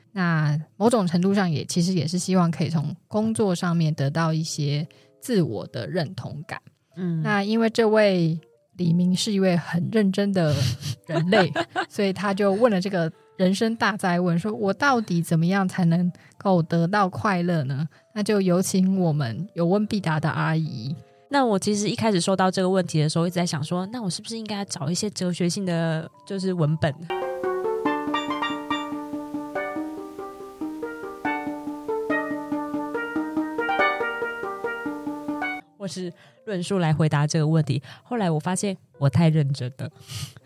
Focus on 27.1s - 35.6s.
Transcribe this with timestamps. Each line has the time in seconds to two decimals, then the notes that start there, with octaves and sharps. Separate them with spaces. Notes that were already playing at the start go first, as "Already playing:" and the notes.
Already playing: F#4 G5 A#5
27.22 C5
27.44 F#4
27.64 A4
27.85 D4 A5 C6
28.07 D4
28.14 A#5 D6
28.28 D4 C6
28.42 A#5 D6
28.50 D4
28.70 D4 A#5 D6
28.92 D4
29.13 D4
29.34 D4
29.55 G4 D5 F#5
29.76 D#4
29.98 G4
30.19 G4
30.40 G4
30.61 D#4
30.83 A#4
31.03 G4
31.25 D4 F#5 A5
31.47 D4
31.67 D4
31.88 A4
32.10 D4 D#5
32.31 D4
32.52 D4
32.74 D4
32.94 A#4
33.16 D#4
33.37 D#4
33.58 A#4
33.69 G5
33.79 G4 D5 F#5
34.00 A#4
34.22 A#4
34.43 G4
34.64 A#4
34.86 D4
35.07 D4
35.28 D4
35.42 F#5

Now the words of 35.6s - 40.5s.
或是论述来回答这个问题？后来我发现我太认真了。